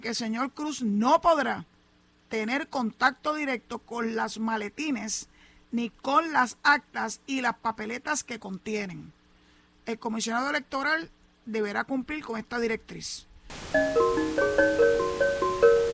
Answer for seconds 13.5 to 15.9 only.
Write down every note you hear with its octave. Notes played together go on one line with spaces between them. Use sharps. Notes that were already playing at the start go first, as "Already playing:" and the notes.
C#4 D#5
F#4 A#4
D#4
G#4 C#5
D#4 C#5
A#4 C#5
F#4
C#5
F#4
A#4 C#5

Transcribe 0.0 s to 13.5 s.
que el señor Cruz no podrá tener contacto directo con las maletines ni con las actas y las papeletas que contienen. El comisionado electoral deberá cumplir con esta directriz.